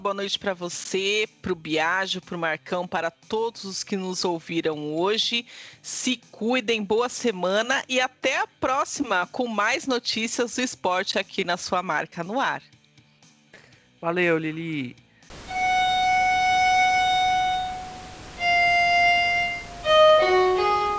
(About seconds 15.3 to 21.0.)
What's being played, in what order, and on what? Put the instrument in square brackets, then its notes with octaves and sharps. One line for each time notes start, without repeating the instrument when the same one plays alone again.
[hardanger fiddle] F#5
F5
D#5
F#4
G#4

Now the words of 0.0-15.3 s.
Boa noite para você, para o Biagio, para o Marcão, para todos os que nos ouviram hoje. Se cuidem, boa semana e até a próxima com mais notícias do esporte aqui na sua marca no ar. Valeu, Lili.